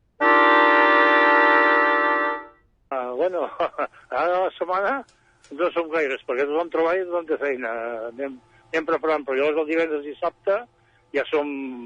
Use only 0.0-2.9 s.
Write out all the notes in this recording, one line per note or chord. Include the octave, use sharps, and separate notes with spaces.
D4 D#4 F4 G4 A4 A#4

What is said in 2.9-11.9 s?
Bueno, ara la setmana no som gaires, perquè tothom treballa i tothom té feina. Anem, anem preparant, però llavors el divendres i dissabte ja som